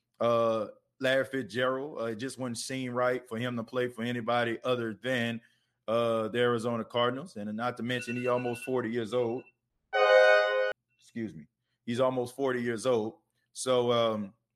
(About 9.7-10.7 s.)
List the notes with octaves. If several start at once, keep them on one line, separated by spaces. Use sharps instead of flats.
G#4 C5 D#5 F#5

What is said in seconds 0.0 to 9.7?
Uh, Larry Fitzgerald uh, it just wasn't seen right for him to play for anybody other than uh, the Arizona Cardinals, and not to mention he almost forty years old.